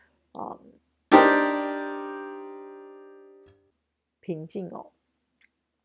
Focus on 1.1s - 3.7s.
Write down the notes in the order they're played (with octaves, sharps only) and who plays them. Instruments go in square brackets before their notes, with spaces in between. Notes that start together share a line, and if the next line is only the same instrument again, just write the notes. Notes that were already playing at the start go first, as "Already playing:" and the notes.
[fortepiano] D4 D#4 G4 A#4 C5 D5